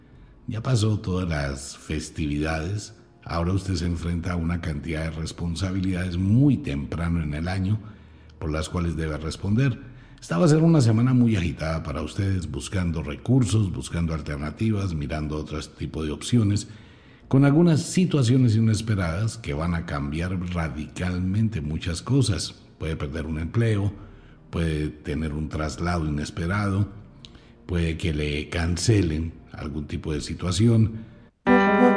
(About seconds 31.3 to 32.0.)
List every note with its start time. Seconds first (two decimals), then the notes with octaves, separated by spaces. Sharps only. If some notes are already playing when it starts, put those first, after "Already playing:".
31.46 G3 B3
31.67 G#3
31.77 B3